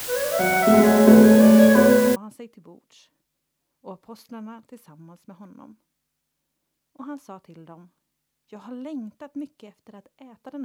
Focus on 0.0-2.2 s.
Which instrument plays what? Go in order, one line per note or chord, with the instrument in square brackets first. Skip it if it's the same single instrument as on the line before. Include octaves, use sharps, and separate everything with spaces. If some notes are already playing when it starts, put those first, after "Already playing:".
[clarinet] B4
C#5
D5
E5
[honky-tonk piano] F#3 [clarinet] F#5
[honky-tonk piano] A3 [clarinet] E5
[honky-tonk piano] G#3
[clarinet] C#5
[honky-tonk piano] A3 [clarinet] B4
[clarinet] C#5
D5
C#5
C#5
[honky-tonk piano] B3 [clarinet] B4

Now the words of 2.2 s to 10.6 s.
han sig till bords och apostlarna tillsammans med honom. Och han sa till dem Jag har längtat mycket efter att äta den